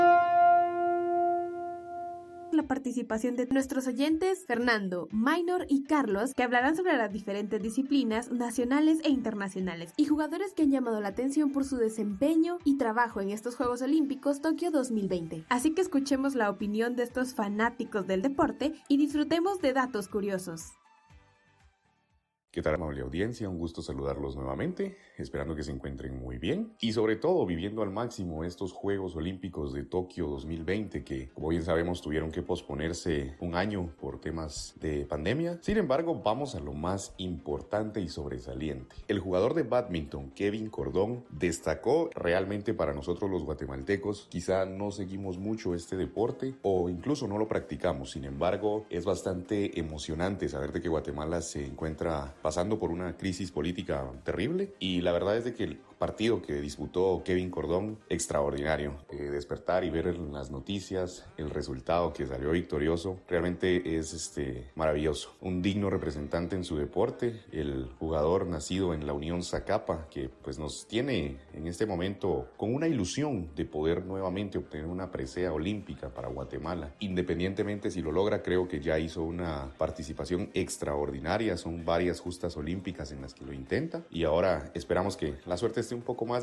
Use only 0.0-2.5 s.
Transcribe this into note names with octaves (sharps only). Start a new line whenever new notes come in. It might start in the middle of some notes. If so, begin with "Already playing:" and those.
Already playing: F4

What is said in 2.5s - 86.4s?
la participación de nuestros oyentes Fernando, Minor y Carlos que hablarán sobre las diferentes disciplinas nacionales e internacionales y jugadores que han llamado la atención por su desempeño y trabajo en estos Juegos Olímpicos Tokio 2020. Así que escuchemos la opinión de estos fanáticos del deporte y disfrutemos de datos curiosos. ¿Qué tal amable audiencia? Un gusto saludarlos nuevamente, esperando que se encuentren muy bien y sobre todo viviendo al máximo estos Juegos Olímpicos de Tokio 2020 que como bien sabemos tuvieron que posponerse un año por temas de pandemia. Sin embargo, vamos a lo más importante y sobresaliente. El jugador de badminton Kevin Cordón destacó realmente para nosotros los guatemaltecos. Quizá no seguimos mucho este deporte o incluso no lo practicamos. Sin embargo, es bastante emocionante saber de que Guatemala se encuentra pasando por una crisis política terrible y la verdad es de que el partido que disputó Kevin Cordón, extraordinario. Eh, despertar y ver en las noticias el resultado que salió victorioso, realmente es este, maravilloso. Un digno representante en su deporte, el jugador nacido en la Unión Zacapa, que pues nos tiene en este momento con una ilusión de poder nuevamente obtener una presea olímpica para Guatemala. Independientemente si lo logra, creo que ya hizo una participación extraordinaria, son varias justas olímpicas en las que lo intenta y ahora esperamos que la suerte esté un poco más